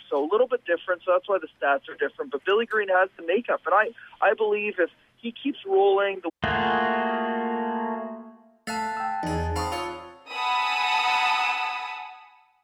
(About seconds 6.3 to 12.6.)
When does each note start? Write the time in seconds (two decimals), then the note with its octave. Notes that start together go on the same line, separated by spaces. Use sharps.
6.44 A3 A#3 F4 F#4 G#4
8.67 A3 E5 F5 A5 F#6 A6
8.97 G5 E6
9.23 E2 D#4 G#4
9.56 C4 F5 A5 B5 C#6 D#6
9.72 F4 C#5 E6
10.31 F#5 G#5 A5 B5 D#6 E6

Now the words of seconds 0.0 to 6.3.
So a little bit different. So that's why the stats are different. But Billy Green has the makeup, and I I believe if he keeps rolling the